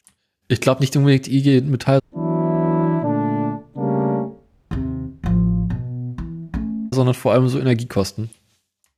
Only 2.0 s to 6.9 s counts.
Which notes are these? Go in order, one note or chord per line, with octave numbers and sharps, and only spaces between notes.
E3 F#3 B3 D4 E4
A#2 D3 A3 D4
C#3 G3 A3 A#3 C#4 D4
D#2 C3
A1 F3
B2
E3
A3 C#4